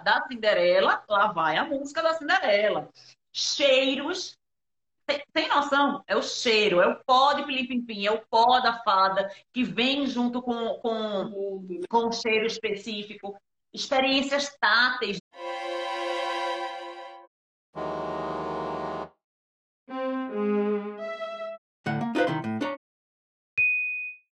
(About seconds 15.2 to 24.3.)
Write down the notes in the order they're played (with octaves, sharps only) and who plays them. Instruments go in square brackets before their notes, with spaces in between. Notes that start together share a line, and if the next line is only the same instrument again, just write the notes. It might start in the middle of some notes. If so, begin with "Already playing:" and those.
[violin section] F4 C5 C#5 G5 B5
[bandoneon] D#2 D#3 E3 F#3 G#3 A#3
[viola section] C4
G#3
E5
[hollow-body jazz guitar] A2 D3 F#5
A#3
D#4 F4 F#4 B4 C5
C2 D#3 E4 C6
A2
D4 C#5 A#5
[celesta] D#7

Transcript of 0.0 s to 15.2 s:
Da Cinderela, lá vai a música da Cinderela. Cheiros. Tem, tem noção? É o cheiro, é o pó de pilim-pim-pim, é o pó da fada que vem junto com, com, com um cheiro específico experiências táteis